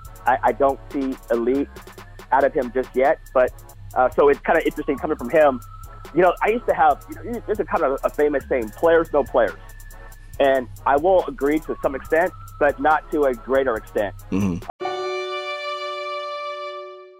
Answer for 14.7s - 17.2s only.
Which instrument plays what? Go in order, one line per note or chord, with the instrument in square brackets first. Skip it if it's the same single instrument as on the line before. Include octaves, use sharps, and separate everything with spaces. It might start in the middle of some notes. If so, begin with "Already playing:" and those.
[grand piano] F#4 F#5 [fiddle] D5